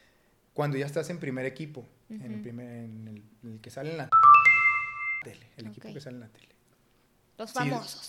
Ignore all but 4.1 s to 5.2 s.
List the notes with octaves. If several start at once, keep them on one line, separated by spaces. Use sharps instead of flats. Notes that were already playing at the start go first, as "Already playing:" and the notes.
E6
D6
E7
C7